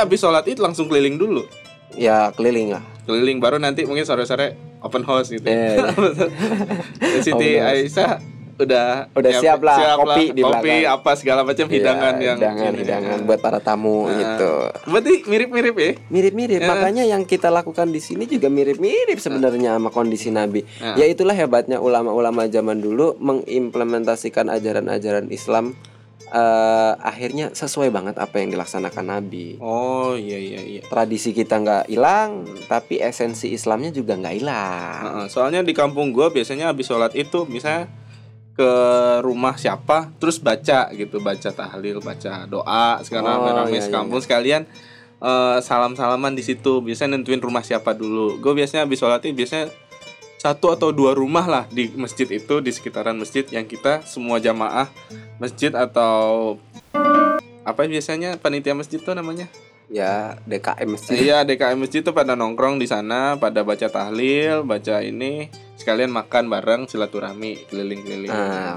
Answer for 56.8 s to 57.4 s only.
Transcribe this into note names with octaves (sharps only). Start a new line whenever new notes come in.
D4
D4
D#4